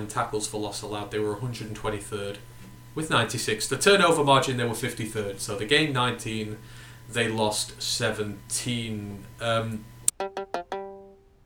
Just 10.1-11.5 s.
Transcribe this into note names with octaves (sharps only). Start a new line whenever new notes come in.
G3
G3
F3
G3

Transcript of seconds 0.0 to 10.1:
and tackles for loss allowed, they were 123rd with 96. The turnover margin, they were 53rd. So they gained 19, they lost 17. Um,